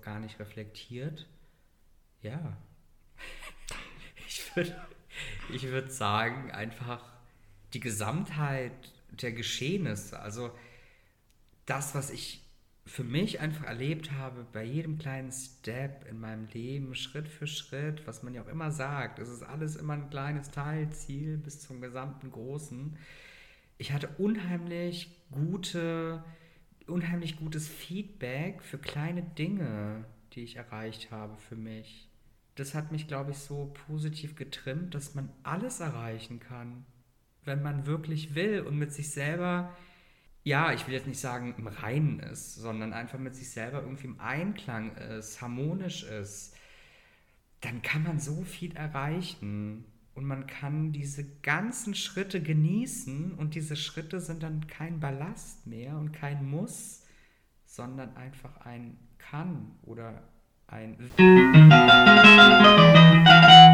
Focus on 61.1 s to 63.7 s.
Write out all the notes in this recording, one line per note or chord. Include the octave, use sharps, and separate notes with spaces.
F#3
C3
D#3
B2 F5
B2 F5
G#3 F5
F5
G#3 E5
B2 F5
F5
G#3 D#5
E3 D5
E3 D#5
E3
F#5
E3 F5
F5
E3 F#5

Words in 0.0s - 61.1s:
gar nicht reflektiert. Ja. Ich würde ich würd sagen, einfach die Gesamtheit der Geschehnisse, also das, was ich für mich einfach erlebt habe, bei jedem kleinen Step in meinem Leben, Schritt für Schritt, was man ja auch immer sagt, es ist alles immer ein kleines Teilziel bis zum gesamten Großen ich hatte unheimlich gute, unheimlich gutes Feedback für kleine Dinge, die ich erreicht habe für mich. Das hat mich, glaube ich, so positiv getrimmt, dass man alles erreichen kann, wenn man wirklich will und mit sich selber, ja, ich will jetzt nicht sagen im Reinen ist, sondern einfach mit sich selber irgendwie im Einklang ist, harmonisch ist, dann kann man so viel erreichen und man kann diese ganzen Schritte genießen und diese Schritte sind dann kein Ballast mehr und kein Muss, sondern einfach ein Kann oder ein